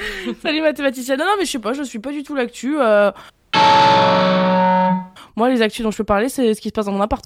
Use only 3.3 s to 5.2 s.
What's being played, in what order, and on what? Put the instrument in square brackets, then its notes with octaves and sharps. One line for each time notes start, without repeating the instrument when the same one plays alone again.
[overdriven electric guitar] F#3 A4